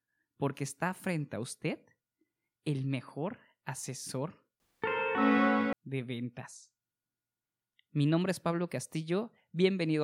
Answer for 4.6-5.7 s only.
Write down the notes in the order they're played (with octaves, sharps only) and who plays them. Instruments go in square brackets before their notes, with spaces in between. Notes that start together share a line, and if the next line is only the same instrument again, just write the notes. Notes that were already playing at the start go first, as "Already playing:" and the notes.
[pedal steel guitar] A4 A#4 C5
[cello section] A3 C#4 B4 [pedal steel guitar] F#4 E6